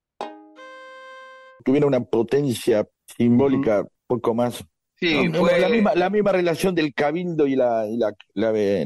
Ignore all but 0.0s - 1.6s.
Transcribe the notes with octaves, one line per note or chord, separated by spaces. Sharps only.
D#4 G#4
C5